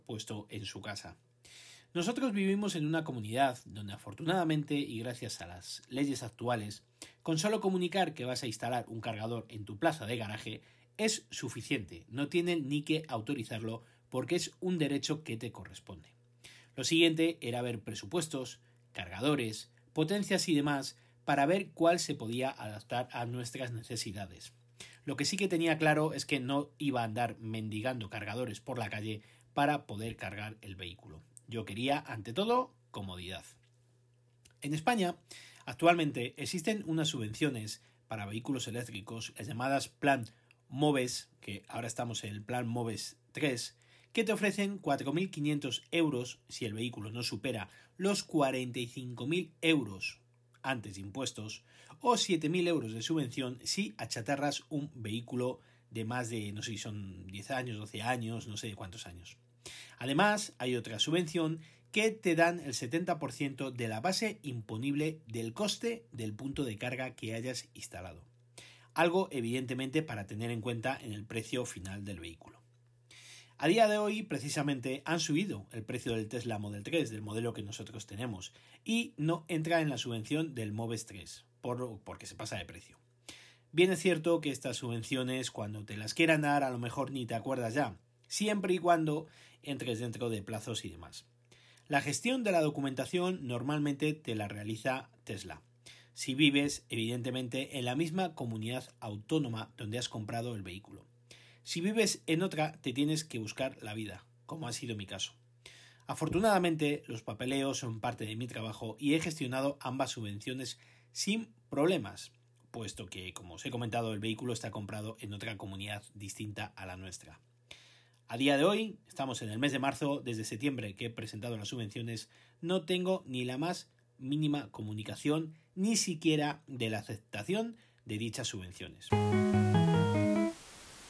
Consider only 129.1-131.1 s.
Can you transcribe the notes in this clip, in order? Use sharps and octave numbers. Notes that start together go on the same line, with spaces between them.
G#2 G#4
G#3 F#4
G#2 F#4
E3 G#4
G#4
G#2 A#4
G#3 D#4
E4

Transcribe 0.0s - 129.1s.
puesto en su casa. Nosotros vivimos en una comunidad donde afortunadamente y gracias a las leyes actuales, con solo comunicar que vas a instalar un cargador en tu plaza de garaje es suficiente, no tienen ni que autorizarlo porque es un derecho que te corresponde. Lo siguiente era ver presupuestos, cargadores, potencias y demás para ver cuál se podía adaptar a nuestras necesidades. Lo que sí que tenía claro es que no iba a andar mendigando cargadores por la calle para poder cargar el vehículo. Yo quería, ante todo, comodidad. En España, actualmente existen unas subvenciones para vehículos eléctricos, llamadas Plan MOVES, que ahora estamos en el Plan MOVES 3, que te ofrecen 4.500 euros si el vehículo no supera los 45.000 euros antes de impuestos o 7.000 euros de subvención si achatarras un vehículo de más de, no sé si son 10 años, 12 años, no sé cuántos años. Además, hay otra subvención que te dan el 70% de la base imponible del coste del punto de carga que hayas instalado. Algo evidentemente para tener en cuenta en el precio final del vehículo. A día de hoy, precisamente, han subido el precio del Tesla Model 3, del modelo que nosotros tenemos, y no entra en la subvención del Moves 3, por, porque se pasa de precio. Bien es cierto que estas subvenciones, cuando te las quieran dar, a lo mejor ni te acuerdas ya, siempre y cuando entres dentro de plazos y demás. La gestión de la documentación normalmente te la realiza Tesla. Si vives, evidentemente, en la misma comunidad autónoma donde has comprado el vehículo. Si vives en otra, te tienes que buscar la vida, como ha sido mi caso. Afortunadamente, los papeleos son parte de mi trabajo y he gestionado ambas subvenciones sin problemas, puesto que, como os he comentado, el vehículo está comprado en otra comunidad distinta a la nuestra. A día de hoy, estamos en el mes de marzo, desde septiembre que he presentado las subvenciones, no tengo ni la más mínima comunicación, ni siquiera de la aceptación de dichas subvenciones.